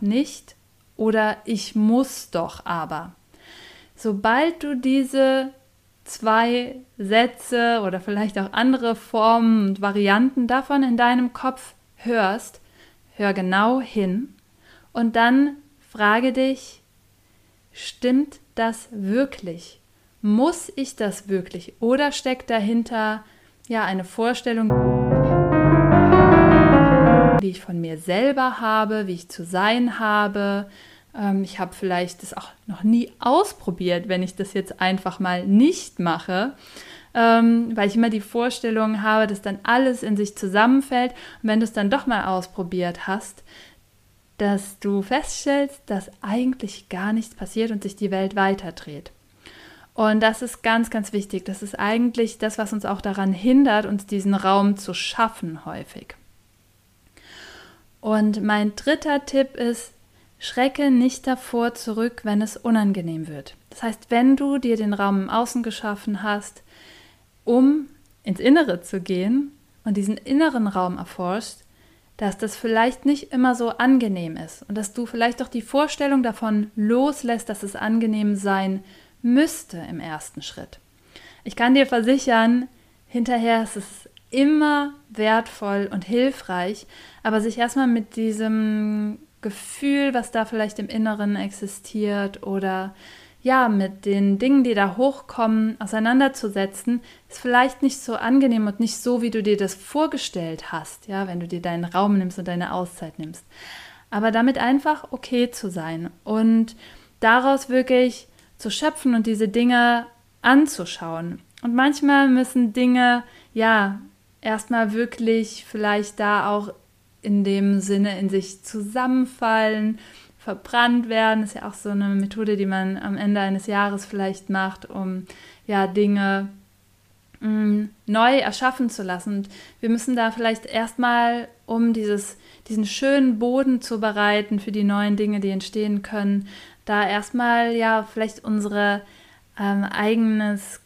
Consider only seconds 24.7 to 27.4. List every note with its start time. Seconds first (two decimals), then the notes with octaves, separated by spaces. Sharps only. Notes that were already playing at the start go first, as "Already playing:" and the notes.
Already playing: C#2 B2 B3
24.84 B2
25.11 G1 C4
25.31 F4
25.37 G1
25.52 D#4
25.64 G1
25.72 E4
25.91 G2 F4
26.12 F#4
26.18 A1
26.32 E4
26.46 A1
26.51 D#4
26.72 D#3 C#4
26.92 C4
26.99 D#3
27.06 A#3
27.12 B3